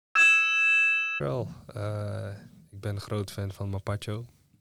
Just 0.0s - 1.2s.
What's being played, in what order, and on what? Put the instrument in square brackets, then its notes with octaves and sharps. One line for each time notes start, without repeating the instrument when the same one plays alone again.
[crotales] E6 G#6 E7